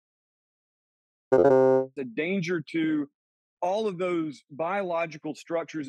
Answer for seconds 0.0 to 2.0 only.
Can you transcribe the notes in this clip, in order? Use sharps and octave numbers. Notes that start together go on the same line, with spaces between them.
C3
F2
C#3
C3